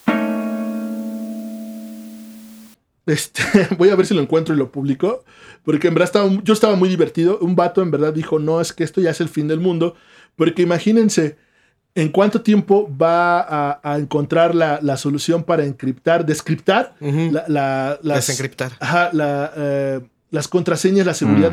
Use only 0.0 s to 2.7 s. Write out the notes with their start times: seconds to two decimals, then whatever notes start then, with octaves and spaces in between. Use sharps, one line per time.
0.08 A3 A#3 C#4 D#4 C#5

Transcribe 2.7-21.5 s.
este, voy a ver si lo encuentro y lo publico. Porque en verdad estaba, yo estaba muy divertido. Un vato en verdad dijo, no, es que esto ya es el fin del mundo. Porque imagínense, ¿en cuánto tiempo va a, a encontrar la, la solución para encriptar, descriptar la, la- las, Desencriptar. Ajá, la, eh, las contraseñas, la seguridad Mm.